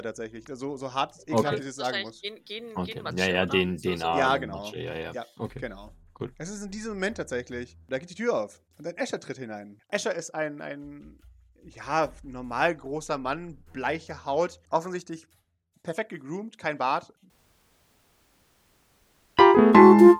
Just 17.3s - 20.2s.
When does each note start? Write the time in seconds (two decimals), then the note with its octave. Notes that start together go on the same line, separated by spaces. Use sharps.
19.39 F4 G4 A#5 B5
19.55 A3 B3 G#4
19.75 G#3 E4 F#4 A5 C6
20.00 F4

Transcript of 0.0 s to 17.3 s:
tatsächlich. So, so hart, ekelhaft, Okay. ich es sagen muss. Gen, Gen, Okay. Genmatsche, Ja, ja, den, So- den so- Arm. Ja, genau. Ja, ja. Ja, Okay. Genau. Gut. Es ist in diesem Moment tatsächlich. Da geht die Tür auf. Und ein Escher tritt hinein. Escher ist ein, ein ja, normal großer Mann, bleiche Haut. Offensichtlich perfekt gegroomt, kein Bart,